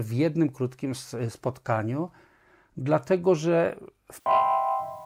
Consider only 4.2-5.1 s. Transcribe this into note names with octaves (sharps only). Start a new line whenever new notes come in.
D#5 E5 F#5 G5 B5 C6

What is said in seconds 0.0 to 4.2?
w jednym krótkim spotkaniu, dlatego że w